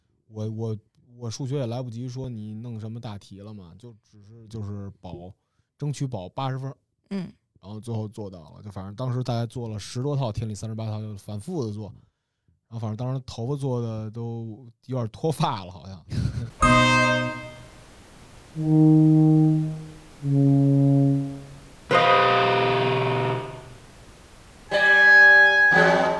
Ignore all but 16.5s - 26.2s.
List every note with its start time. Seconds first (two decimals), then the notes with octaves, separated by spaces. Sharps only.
16.62 B2 D#4 C5 D#6
18.57 D#3
20.22 C#3
21.91 B2 G4 B4 C5 D#5 F5
24.71 G3 D5 G#5
25.71 E2 F#3 G#3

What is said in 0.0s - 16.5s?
我我我数学也来不及说你弄什么大题了嘛，就只是就是保，争取保八十分儿。嗯然后最后做到了，就反正当时大概做了十多套天理三十八套，就反复的做，然后反正当时头发做的都有点脱发了，好像，